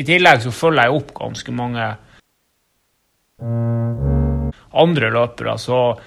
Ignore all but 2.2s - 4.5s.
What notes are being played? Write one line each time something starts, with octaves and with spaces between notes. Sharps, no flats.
A#2
C#2 A#3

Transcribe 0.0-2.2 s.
I tillegg så følger jeg opp ganske mange